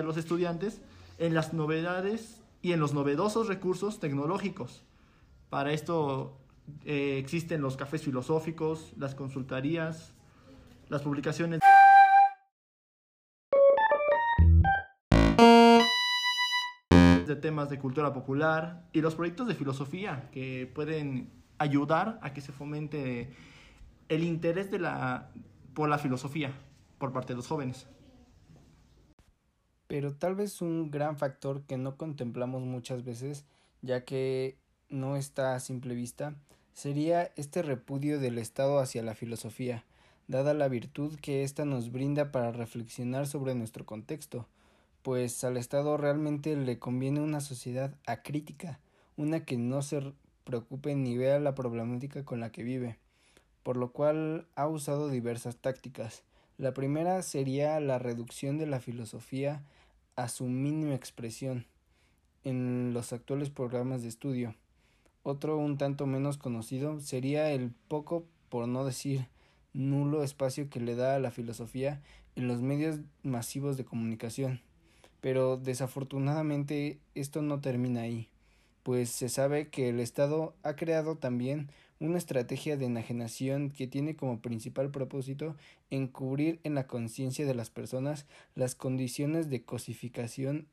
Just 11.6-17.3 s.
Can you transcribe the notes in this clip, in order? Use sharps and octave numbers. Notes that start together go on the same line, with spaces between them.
G5
C#5
A5
D5
A#5
E2
G5
A1
A#3
B5
F2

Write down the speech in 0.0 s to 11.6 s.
los estudiantes en las novedades y en los novedosos recursos tecnológicos. Para esto eh, existen los cafés filosóficos, las consultarías, las publicaciones